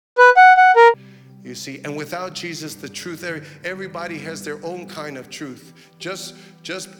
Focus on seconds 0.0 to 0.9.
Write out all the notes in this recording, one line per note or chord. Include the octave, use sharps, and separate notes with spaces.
B4
F#5
F#5
A#4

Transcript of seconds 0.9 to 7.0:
You see, and without Jesus, the truth, everybody has their own kind of truth. Just, just